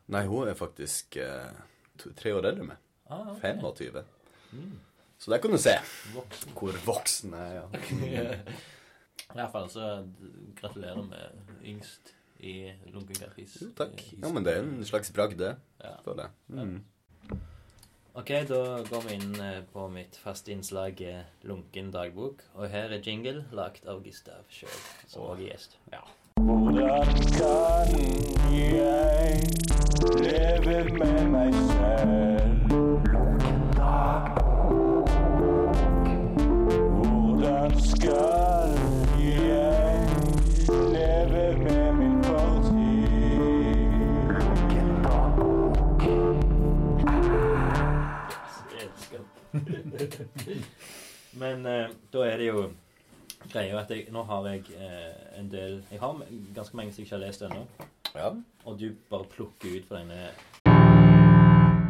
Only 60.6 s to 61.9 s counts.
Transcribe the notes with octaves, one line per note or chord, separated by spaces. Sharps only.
A#1 D#2